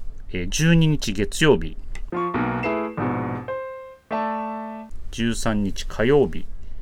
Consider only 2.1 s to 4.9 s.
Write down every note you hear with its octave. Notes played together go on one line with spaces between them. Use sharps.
F3 F4 C#6
B1 B2 A#3 D#4
A3 E4 G#4 B4 C7 E7
A#1 G#2 B2
C5
A3 D5 E5 A5